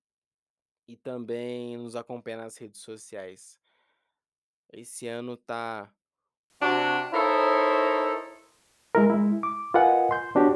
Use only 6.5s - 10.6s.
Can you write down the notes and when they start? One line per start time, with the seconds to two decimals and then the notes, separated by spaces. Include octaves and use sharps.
6.61 C3 D4 F#4
7.14 D#4 E4 A4 A#4 C5 C#5
8.95 G#3 E4 A#4
9.10 G#3 E4
9.43 D6
9.74 F4 A#4 B4 D#5 F#5 G#5
10.11 C6 G6
10.35 B3 D4 F#4 G4 C#5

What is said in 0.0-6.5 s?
e também nos acompanhar nas redes sociais. Esse ano tá